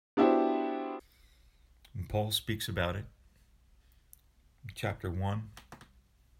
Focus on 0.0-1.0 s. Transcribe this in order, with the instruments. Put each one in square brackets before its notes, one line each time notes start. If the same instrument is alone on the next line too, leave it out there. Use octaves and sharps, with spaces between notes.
[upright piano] B3 D4 E4 F#4 G4 C5